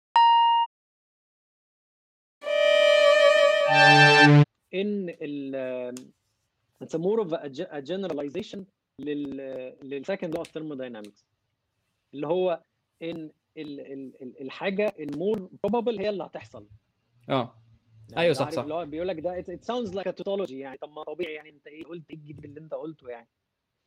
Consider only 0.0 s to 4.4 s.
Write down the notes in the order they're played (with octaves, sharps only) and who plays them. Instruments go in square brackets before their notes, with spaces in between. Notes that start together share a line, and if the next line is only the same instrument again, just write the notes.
[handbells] A#5
[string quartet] D5 D#5
[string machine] D3 [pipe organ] G5 A5